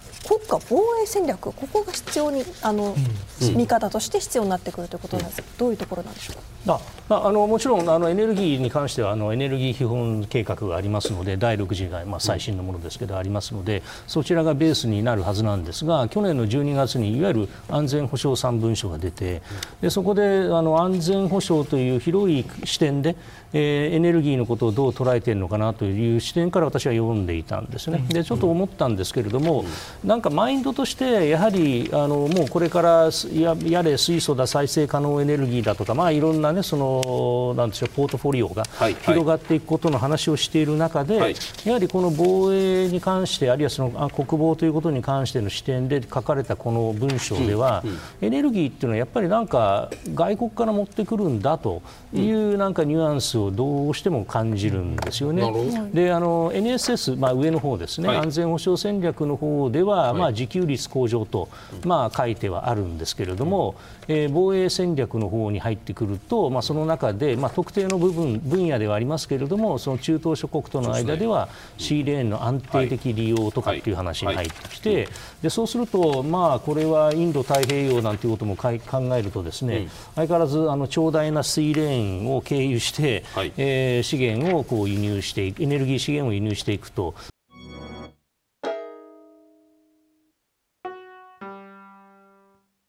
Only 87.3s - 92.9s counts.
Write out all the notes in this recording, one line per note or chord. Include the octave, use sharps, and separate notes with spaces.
D2 A#2 D#3 F#3 B3 C#6
D4 D#4 G#4 A#4 E5
F#4
G3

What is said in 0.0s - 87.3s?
国家防衛戦略ここが必要にあの、うん、見方として必要になってくるということなんです、うん、どういうところなんでしょうか？ああのもちろんあのエネルギーに関してはあのエネルギー基本計画がありますので第6次が、まあ、最新のものですけど、ありますのでそちらがベースになるはずなんですが去年の12月にいわゆる安全保障3文書が出て でそこであの安全保障という広い視点で、えー、エネルギーのことをどう捉えているのかなという視点から私は読んでいたんですね。でちょっと思ったんですけれども、なんかマインドとしてやはりあのもうこれからややれ水素だ再生可能エネルギーだとか、まあ、いろんな、ね、そのなんでしょうポートフォリオが広がっていくことの話をしている中で、はい、やはりこの防衛に関してあるいはその国防ということに関しての視点で書かれたこの文章では、うんうん、エネルギーっていうのはやっぱりなんか外国から持ってくるんだというなんかニュアンスをどうしても感じるんですよね。であの NSS、まあ、上の方ですね、はい、安全保障戦略の方では、まあ自給率向上と、まあ、書いてはあるんですけれども、えー、防衛戦略の方に入ってくると、まあ、その中で、まあ、特定の部分分野ではありますけれどもその中東諸国との間ではシーレーンの安定的利用とかっていう話に入ってきて、でそうすると、まあ、これはインド太平洋なんていうことも考えるとですね、相変わらずあの長大な水レーンを経由して、はい、えー、資源をこう輸入していくエネルギー資源を輸入していくと